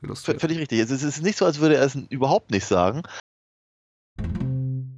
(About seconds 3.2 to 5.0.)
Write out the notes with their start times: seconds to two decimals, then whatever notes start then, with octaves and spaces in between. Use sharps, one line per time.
4.18 G#2
4.24 E2
4.29 G#2
4.35 F3
4.40 C3